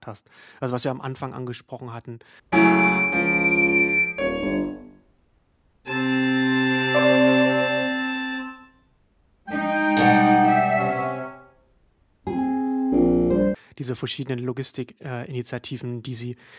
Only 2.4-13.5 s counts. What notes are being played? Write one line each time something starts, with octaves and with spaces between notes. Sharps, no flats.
C#2 F#3 A3 C#4 E4 G#4 D7
C#2 F3
D#1 C#5
G1
C3 C4 A5
C5 D5
G#3 D#4 G5
B2 G3 F#5
E5
C3 C#4
C4 G#4
A#1
G3 C5